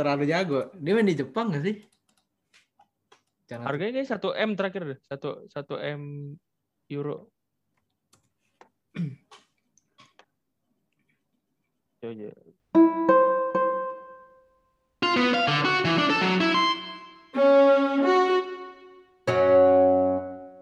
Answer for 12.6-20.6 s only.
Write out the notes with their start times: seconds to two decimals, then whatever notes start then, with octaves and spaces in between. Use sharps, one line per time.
12.75 E4
13.09 C5
13.55 C5
15.03 F4
15.17 B3
15.34 F5
15.48 D3
15.65 F#4
15.85 E3
15.98 D4
16.10 A4
16.21 F#3
16.41 E4
16.54 C6
17.35 C#4
18.06 F#4
19.27 F#2 F#3 C#4